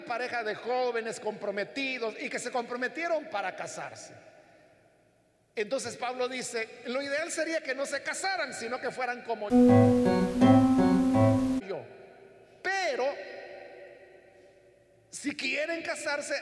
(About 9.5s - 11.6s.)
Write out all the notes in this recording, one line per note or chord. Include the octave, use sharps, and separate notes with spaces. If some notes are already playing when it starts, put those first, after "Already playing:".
Already playing: B3
A2
F#3
A2 C4
F#3
A2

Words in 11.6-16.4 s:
yo. Pero, si quieren casarse,